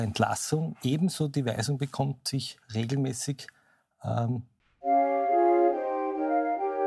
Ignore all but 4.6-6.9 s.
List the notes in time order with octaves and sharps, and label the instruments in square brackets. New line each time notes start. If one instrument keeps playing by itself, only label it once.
[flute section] C#4 G4 C#5 F5
C#4 F4 G#4 C#5
D#4 G4 C5 G5
D#4 A#4 C#5 G5
F5
F5
D#4 G4 A#4 C#5 G5